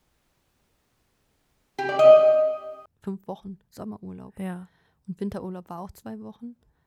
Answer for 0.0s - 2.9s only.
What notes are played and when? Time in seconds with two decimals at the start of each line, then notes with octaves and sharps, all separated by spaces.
1.79 G4
1.89 D5
1.99 D#5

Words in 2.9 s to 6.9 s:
fünf Wochen Sommerurlaub. Ja. Und Winterurlaub war auch zwei Wochen.